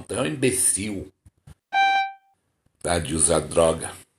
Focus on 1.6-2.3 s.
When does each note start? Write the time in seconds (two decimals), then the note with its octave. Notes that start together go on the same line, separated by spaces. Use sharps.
1.74 G5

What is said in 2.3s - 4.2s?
tá, de usar droga.